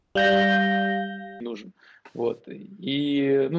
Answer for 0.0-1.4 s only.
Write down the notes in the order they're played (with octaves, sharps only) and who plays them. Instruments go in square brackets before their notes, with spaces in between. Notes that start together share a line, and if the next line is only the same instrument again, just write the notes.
[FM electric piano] G3 G6 A#6 [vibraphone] F5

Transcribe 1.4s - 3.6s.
нужен. Вот. И, ну,